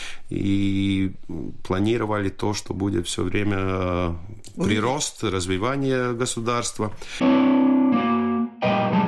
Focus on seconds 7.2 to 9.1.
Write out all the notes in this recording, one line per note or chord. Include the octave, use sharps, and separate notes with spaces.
C4 D4 E4 B4 C#5
A#3 F#4
A#2 G3 A#4 B4 D#5 G5
G#2 E3 G3 G#4 A5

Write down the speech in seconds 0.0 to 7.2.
И планировали то, что будет все время э, прирост, развивание государства.